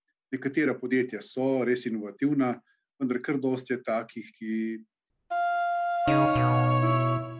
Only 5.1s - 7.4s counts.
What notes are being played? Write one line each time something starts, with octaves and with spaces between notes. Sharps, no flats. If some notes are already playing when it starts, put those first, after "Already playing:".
F5
C#3 D#4 C#5
B2
E4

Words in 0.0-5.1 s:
Nekatera podjetja so res inovativna, vendar kar dosti je takih, ki